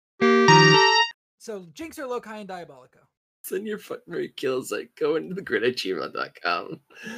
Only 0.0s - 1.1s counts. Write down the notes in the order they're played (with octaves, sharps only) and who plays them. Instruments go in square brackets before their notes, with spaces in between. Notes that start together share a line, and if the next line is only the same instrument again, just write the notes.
[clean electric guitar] A#3 [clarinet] G4
[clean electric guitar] D#3 F3 [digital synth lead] A#5
[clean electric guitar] A4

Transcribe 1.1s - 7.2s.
So Jinxer Lokai and Diabolico. send your fuck Mary kills like go into the grid at gmail.com.